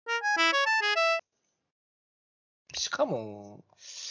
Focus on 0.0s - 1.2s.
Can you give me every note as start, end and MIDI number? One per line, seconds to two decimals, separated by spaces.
0.08 0.17 70
0.23 0.37 80
0.37 0.51 64
0.53 0.62 73
0.66 0.79 81
0.82 0.95 68
0.96 1.16 76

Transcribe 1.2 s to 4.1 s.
しかも、